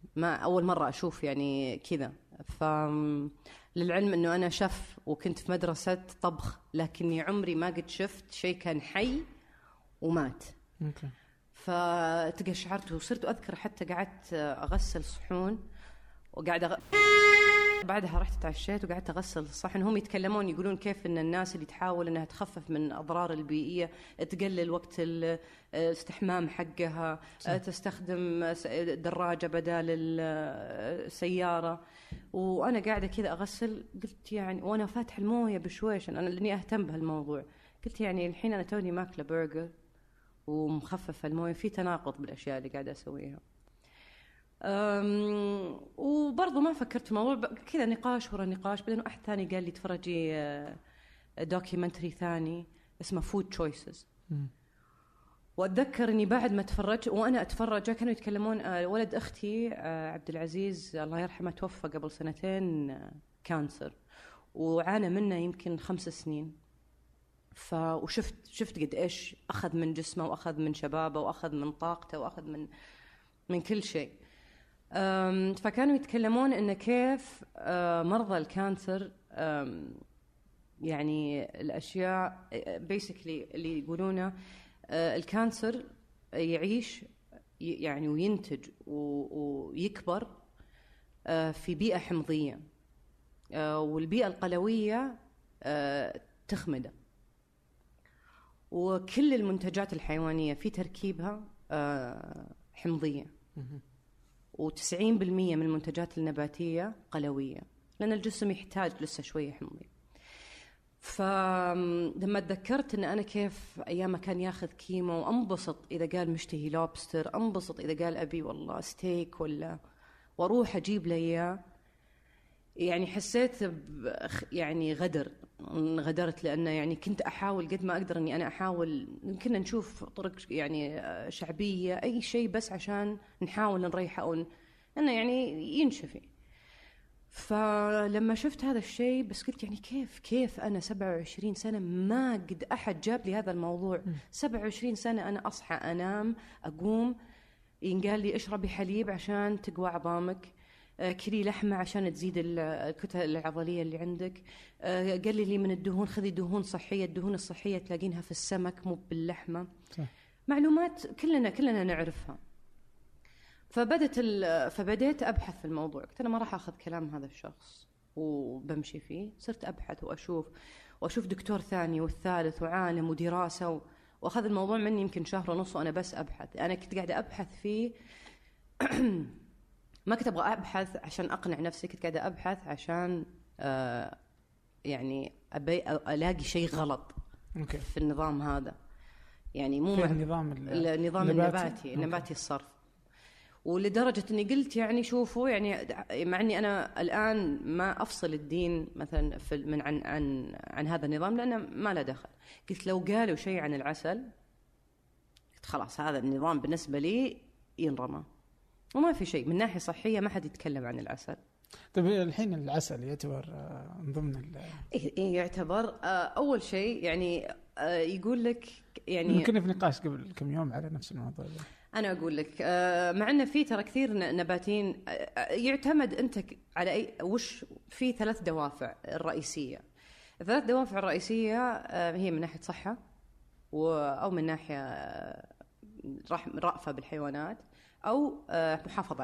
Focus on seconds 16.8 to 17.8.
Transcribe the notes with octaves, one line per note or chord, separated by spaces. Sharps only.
G#4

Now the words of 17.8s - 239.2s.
بعدها رحت تعشيت وقعدت أغسل الصحن. هم يتكلمون يقولون كيف إن الناس اللي تحاول إنها تخفف من الاضرار البيئية تقلل وقت ال- الاستحمام حقها تستخدم س- دراجة بدل ال- السياره وأنا قاعدة كذا أغسل قلت يعني وأنا فاتح الموية بشويش أنا لأني أهتم بهالموضوع. قلت يعني الحين أنا توني ماكلة برجر ومخففة الموية في تناقض بالأشياء اللي قاعدة أسويها. وبرضه ما فكرت في الموضوع. كذا نقاش ورا نقاش بعدين واحد ثاني قال لي تفرجي documentary ثاني اسمه Food Choices. واتذكر اني بعد ما تفرجت وأنا أتفرج كانوا يتكلمون آه، ولد أختي آه، عبد العزيز الله يرحمه توفى قبل سنتين آه، cancer وعانى منه يمكن خمس سنين. ف وشفت شفت قد إيش أخذ من جسمه وأخذ من شبابه وأخذ من طاقته وأخذ من من كل شيء. فكانوا يتكلمون انه كيف آه، مرضى ال cancer يعني الأشياء basically اللي يقولونه آه، ال cancer يعيش يعني وينتج ويكبر آه، في بيئة حمضية والبيئة القلوية تخمده وكل المنتجات الحيوانية في تركيبها حمضية. و90% من المنتجات النباتية قلوية لأن الجسم يحتاج لسه شوية حمضي فلما تذكرت إن أنا كيف أيام كان ياخذ chemo انبسط إذا قال مشتهي لوبستر أنبسط إذا قال أبي والله ستيك ولا وأروح أجيب له إياه يعني حسيت يعني غدر. غدرت لأنه يعني كنت أحاول قد ما أقدر إني أنا أحاول. كنا نشوف طرق يعني آه، شعبية أي شيء بس عشان نحاول نريحه أو إنه يعني ينشفي. فلما شفت هذا الشيء بس قلت يعني كيف كيف أنا 27 سنة ما قد أحد جاب لي هذا الموضوع. 27 سنة أنا أصحى أنام أقوم ينقال لي اشربي حليب عشان تقوى عظامك. كلي لحمة عشان تزيد ال- الكتل العضلية اللي عندك. آه، قللي من الدهون خذي دهون صحية. الدهون الصحية تلاقينها في السمك مو باللحمة. صح. معلومات كلنا كلنا نعرفها. فبدت ال- فبديت أبحث في الموضوع. قلت أنا ما راح أخذ كلام هذا الشخص وبمشي فيه. صرت أبحث واشوف وأشوف دكتور ثاني والثالث وعالم ودراسة و... وأخذ الموضوع مني يمكن شهر ونص وأنا بس أبحث. أنا كنت قاعدة أبحث فيه ما كنت أبغى أبحث عشان أقنع نفسي كنت قاعدة أبحث عشان آه يعني أبي ألاقي شيء غلط okay في النظام هذا يعني مو في مع- النظام ال- النظام النباتي؟ النباتي أوكي. النباتي الصرف ولدرجة إني قلت يعني شوفوا يعني مع إني أنا الآن ما أفصل الدين مثلا في من عن عن عن هذا النظام لأنه ما له دخل. قلت لو قالوا شيء عن العسل قلت خلاص هذا النظام بالنسبة لي ينرمى. وما في شيء من ناحية صحية ما حد يتكلم عن العسل. طيب الحين العسل يعتبر آه، من ضمن ال- إيه إيه يعتبر آه، أول شيء يعني آه، يقول لك يعني كنا في نقاش قبل كم يوم على نفس الموضوع ده. أنا أقول لك مع انه في ترى كثير نباتين يعتمد أنت على اي وش في ثلاث دوافع الرئيسية. الثلاث دوافع الرئيسية هي من ناحية صحة أو من ناحية رأفة بالحيوانات. أو آه، محافظة